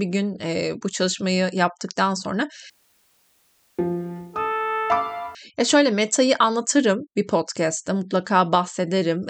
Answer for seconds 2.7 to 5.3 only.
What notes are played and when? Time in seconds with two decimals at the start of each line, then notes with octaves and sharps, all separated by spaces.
3.79 F3
4.36 A4 D#6
4.90 F5 B5 D6